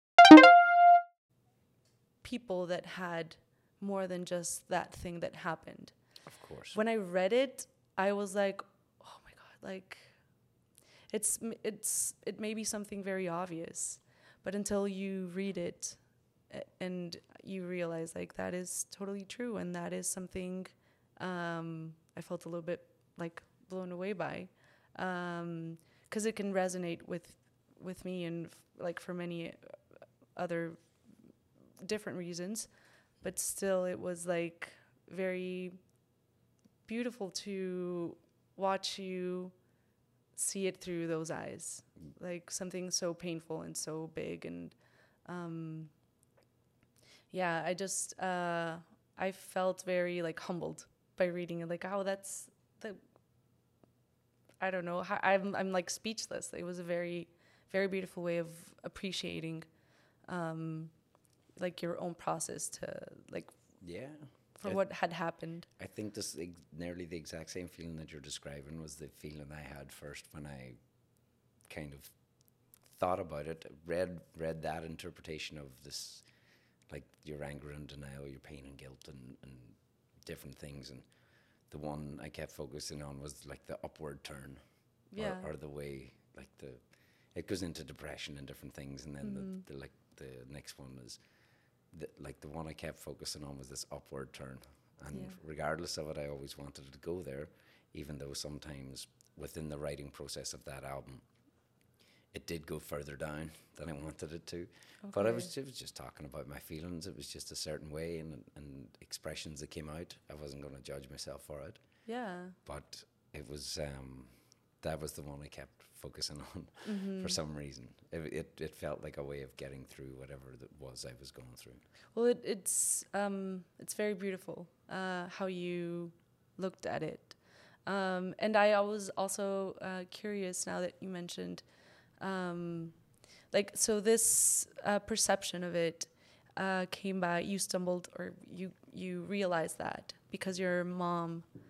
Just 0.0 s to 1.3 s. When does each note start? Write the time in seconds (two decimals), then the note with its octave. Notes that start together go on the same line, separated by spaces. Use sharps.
0.18 F5
0.25 G5
0.31 D#4
0.37 C5
0.43 F5